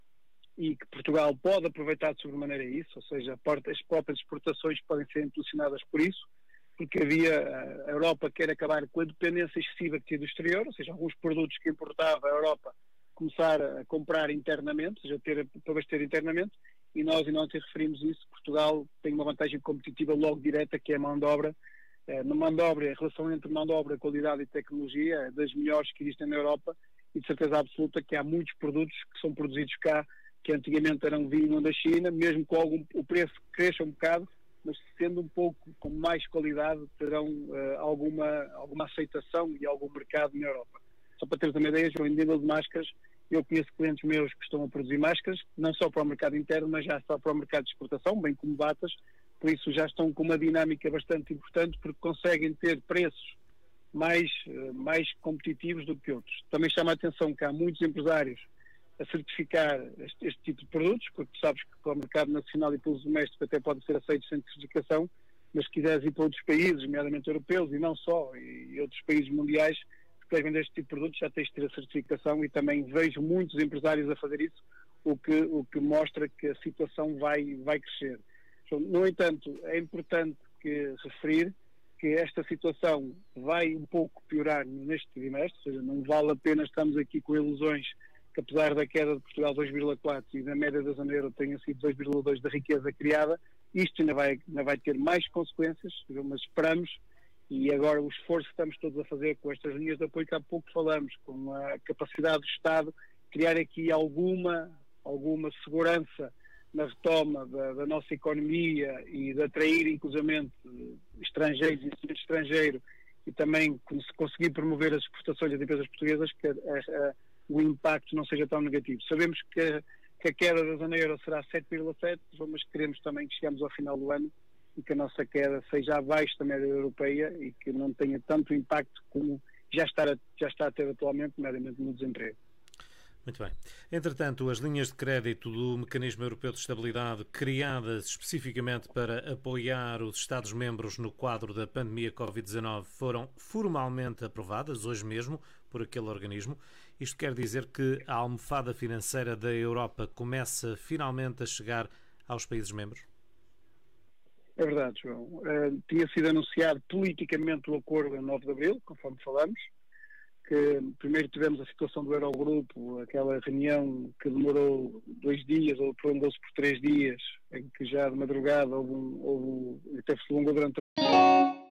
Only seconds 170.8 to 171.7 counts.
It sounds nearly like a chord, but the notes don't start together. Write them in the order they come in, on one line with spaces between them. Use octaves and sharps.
D#4 C#4 G#4 A#4 F#4